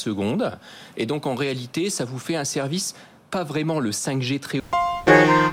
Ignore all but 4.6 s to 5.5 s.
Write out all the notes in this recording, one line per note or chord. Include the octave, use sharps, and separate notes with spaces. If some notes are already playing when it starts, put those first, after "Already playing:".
F5 C6
D#3 F3 F#4 G#4 C#5
C5 A#5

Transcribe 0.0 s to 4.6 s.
seconde. Et donc en réalité, ça vous fait un service pas vraiment le 5G très